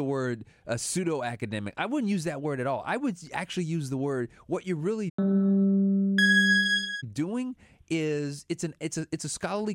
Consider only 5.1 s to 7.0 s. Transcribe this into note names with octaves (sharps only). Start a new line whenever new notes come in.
G3
G#6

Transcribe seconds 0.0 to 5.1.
word uh, pseudo academic. I wouldn't use that word at all. I would actually use the word what you're really